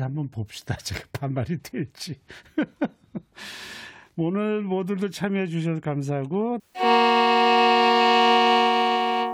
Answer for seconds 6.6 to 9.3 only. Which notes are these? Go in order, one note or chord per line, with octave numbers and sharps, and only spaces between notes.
A#3 F#4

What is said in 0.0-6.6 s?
한번 봅시다. 제가 반말이 될지. 오늘 모두들 참여해 주셔서 감사하고